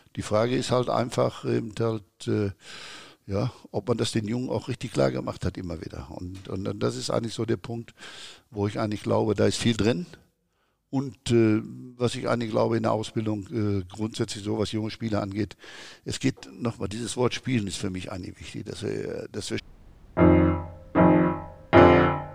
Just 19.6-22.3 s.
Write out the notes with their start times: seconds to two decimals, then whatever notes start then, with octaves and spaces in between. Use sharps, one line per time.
20.17 F1 F2 D#3
20.95 F1 F2 D#3
21.73 F1 F2 D3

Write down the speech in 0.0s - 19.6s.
Die Frage ist halt einfach eben halt, äh, ja, ob man das den Jungen auch richtig klar gemacht hat immer wieder. Und, und das ist eigentlich so der Punkt, wo ich eigentlich glaube, da ist viel drin. Und äh, was ich eigentlich glaube in der Ausbildung äh, grundsätzlich so, was junge Spieler angeht, es geht nochmal, dieses Wort Spielen ist für mich eigentlich wichtig, dass wir, dass wir